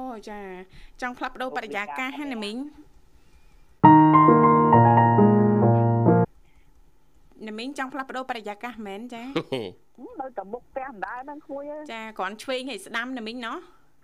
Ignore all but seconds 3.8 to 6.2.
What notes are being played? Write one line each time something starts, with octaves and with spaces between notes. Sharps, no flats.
D#3 A#5
C6
A#3
C6
A#2 A#5
G#5
A#5
G#3
A#2
F3 A#3